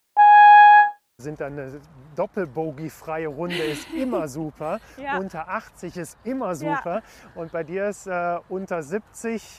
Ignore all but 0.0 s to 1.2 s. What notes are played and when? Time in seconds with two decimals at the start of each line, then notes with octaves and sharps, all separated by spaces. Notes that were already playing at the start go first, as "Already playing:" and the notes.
0.18 G#5